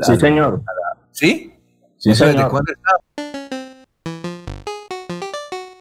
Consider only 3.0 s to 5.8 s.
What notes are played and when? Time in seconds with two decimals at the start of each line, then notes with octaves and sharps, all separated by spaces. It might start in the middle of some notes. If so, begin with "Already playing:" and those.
3.18 D4
3.34 C#4
3.52 C4
4.06 E3
4.24 F3
4.47 G1
4.67 G#4
4.91 F#4
5.10 F3
5.22 G4
5.34 D5
5.52 F#4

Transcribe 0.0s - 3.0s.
Sí, al- señor. ¿Sí? Sí, ¿Eso desde cuándo está?